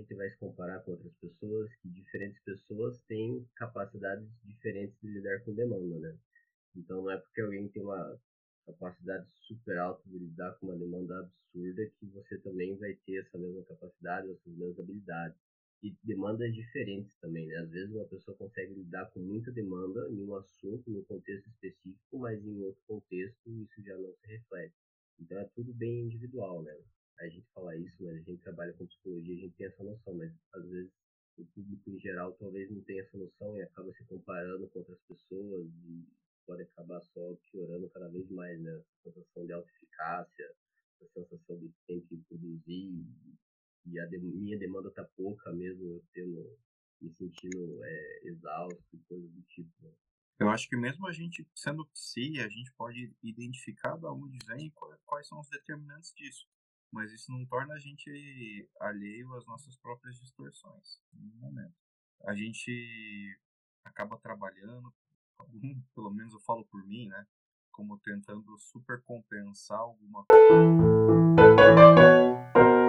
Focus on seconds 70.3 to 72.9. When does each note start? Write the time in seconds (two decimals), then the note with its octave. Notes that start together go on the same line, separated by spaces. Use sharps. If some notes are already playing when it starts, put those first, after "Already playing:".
Already playing: A4 B4
70.50 E3
70.79 A2
71.08 E3
71.37 A2 A4 B4
71.58 B4 C#5
71.66 E3
71.77 C5 D5
71.96 B2 B4 C#5
72.55 B2 A#4 C5